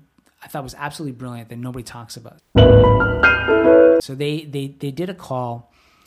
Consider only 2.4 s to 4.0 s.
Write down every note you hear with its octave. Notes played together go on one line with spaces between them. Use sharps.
D1 G#1 A#3 B4 E5 F#7
B5
F6
F6 G6 C7 D#7
E4 A4
E4 B4 C#5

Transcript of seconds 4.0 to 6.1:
So they they they did a call,